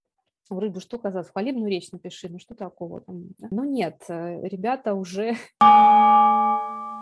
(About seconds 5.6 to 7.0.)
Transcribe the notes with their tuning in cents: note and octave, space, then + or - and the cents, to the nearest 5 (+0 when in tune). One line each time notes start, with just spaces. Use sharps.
A3 +0 G#5 +0 D6 +0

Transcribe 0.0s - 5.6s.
в рыбу что казалось, хвалебную речь напиши, ну что такого там. Но нет, э, ребята уже,